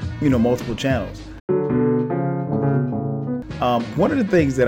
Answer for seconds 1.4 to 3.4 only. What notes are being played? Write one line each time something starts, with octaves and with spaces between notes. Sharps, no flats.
D3 F#3
B2 D3
C#3 F3
D3
A2 C#3
C#3
B2
A2 C#3
B3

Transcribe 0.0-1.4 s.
you know, multiple channels.